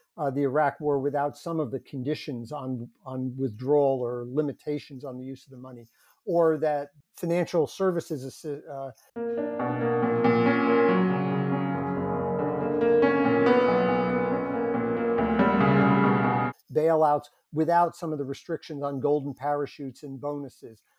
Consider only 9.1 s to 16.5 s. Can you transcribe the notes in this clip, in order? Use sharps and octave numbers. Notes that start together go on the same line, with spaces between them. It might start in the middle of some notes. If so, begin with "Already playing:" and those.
A#3
D4
B2
A#3
A#2
A#2
C#4
A#3
F#3
C#3
C#3
C#4
F#2
F#1
F#1
D3
A#3
A#3
C#4
A#2
B3
B1
B1
B3
C#4
A#3
A#2
A#3
D2
G3
C#3
C#3
B2
B2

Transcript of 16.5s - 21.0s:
bailouts without some of the restrictions on golden parachutes and bonuses,